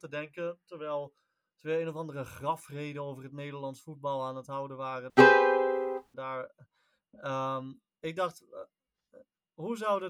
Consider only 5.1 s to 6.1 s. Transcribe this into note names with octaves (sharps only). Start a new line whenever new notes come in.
C4 G4 G#4 B4 C5